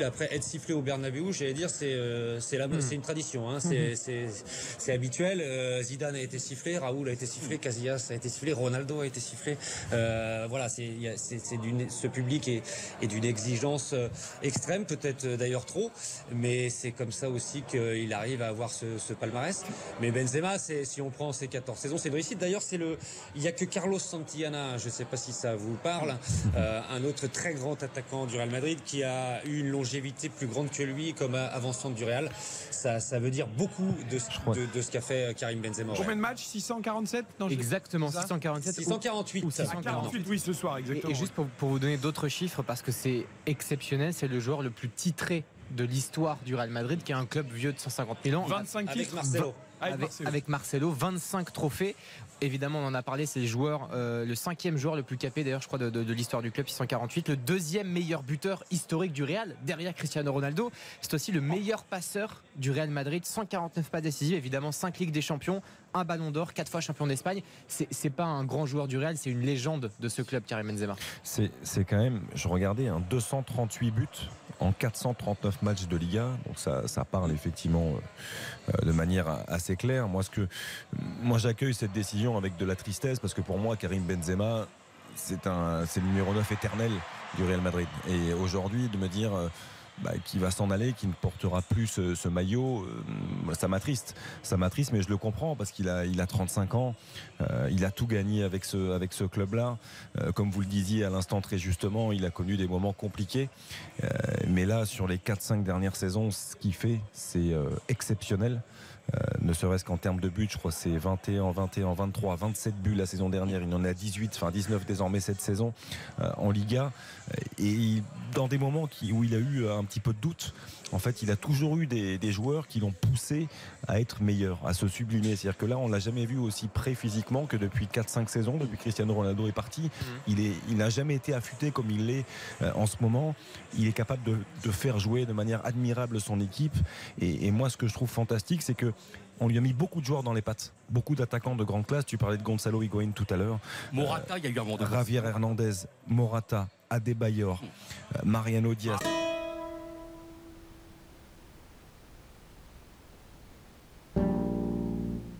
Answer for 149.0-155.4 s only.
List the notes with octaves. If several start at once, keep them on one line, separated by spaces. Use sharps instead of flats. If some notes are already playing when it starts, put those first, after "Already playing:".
E4 D#5
A#1 G3